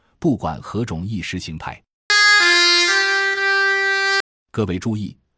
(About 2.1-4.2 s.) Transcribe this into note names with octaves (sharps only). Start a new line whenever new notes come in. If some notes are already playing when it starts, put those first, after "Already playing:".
Already playing: G#4
F4
G4
G4